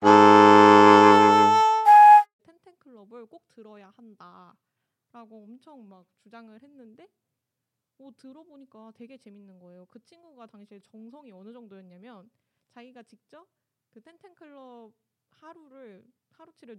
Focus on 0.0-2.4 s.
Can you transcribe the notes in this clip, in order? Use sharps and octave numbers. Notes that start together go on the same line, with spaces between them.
G#2 A4
G#5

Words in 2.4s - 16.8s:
텐텐클럽을 꼭 들어야 한다. 라고 엄청 막 주장을 했는데 오 들어보니까 되게 재밌는 거예요. 그 친구가 당시에 정성이 어느 정도였냐면 자기가 직접 그 텐텐클럽 하루를 하루치를